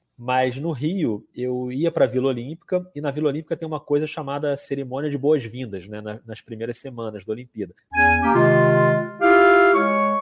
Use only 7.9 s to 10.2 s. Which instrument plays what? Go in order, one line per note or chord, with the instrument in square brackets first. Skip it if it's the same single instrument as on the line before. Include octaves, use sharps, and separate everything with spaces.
[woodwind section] E2 C#4 G#5
A#3 C#4 G4
C3 D#3 G#3 F4
E4 F4 G4 F5
G#3 C#5 C#6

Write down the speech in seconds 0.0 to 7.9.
Mas no Rio, eu ia para a Vila Olímpica, e na Vila Olímpica tem uma coisa chamada cerimônia de boas-vindas, né, nas primeiras semanas da Olimpíada.